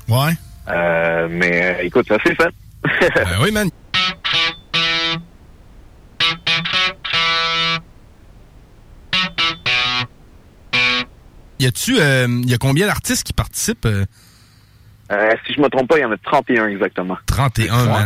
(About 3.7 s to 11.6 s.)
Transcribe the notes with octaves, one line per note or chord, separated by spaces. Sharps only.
F#3
E3
E3
E3
E3
F#3
E3
F#3
E3
B2
B2